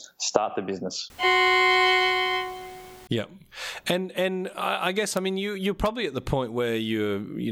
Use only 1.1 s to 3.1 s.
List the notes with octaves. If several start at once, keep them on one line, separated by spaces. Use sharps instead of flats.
F#4 C6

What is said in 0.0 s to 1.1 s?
start the business.